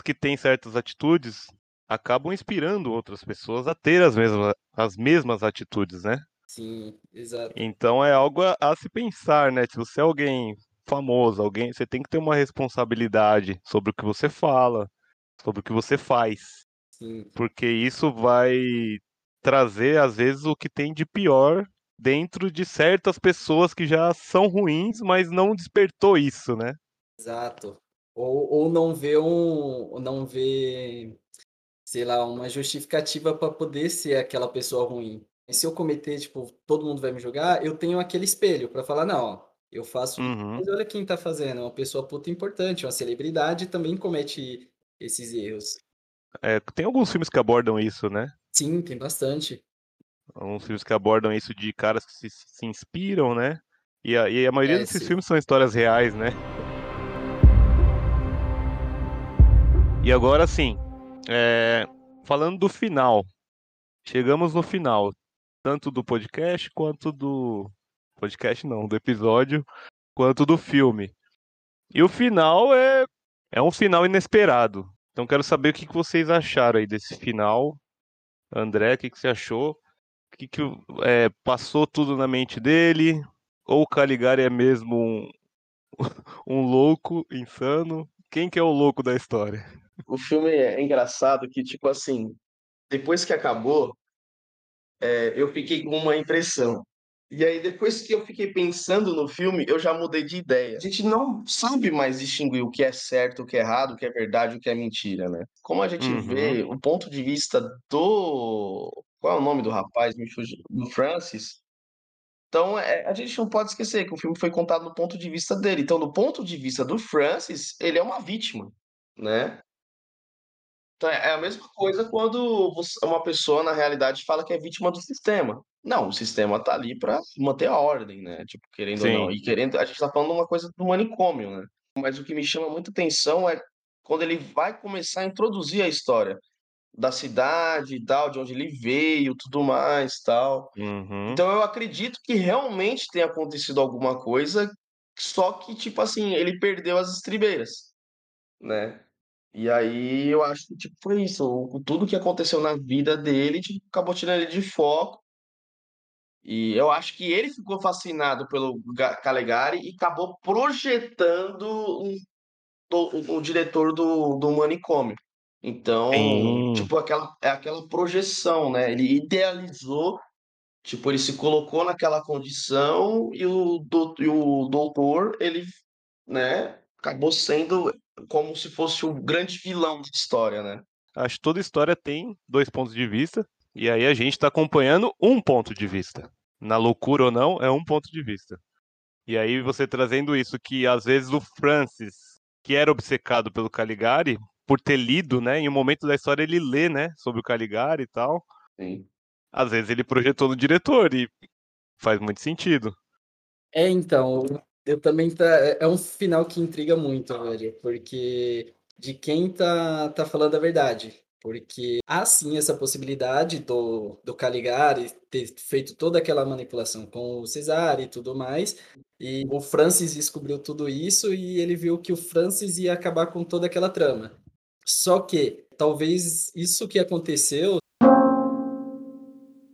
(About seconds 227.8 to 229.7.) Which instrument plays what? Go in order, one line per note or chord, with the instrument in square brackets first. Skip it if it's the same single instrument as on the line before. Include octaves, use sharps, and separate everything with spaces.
[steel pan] A#3 C4 C#4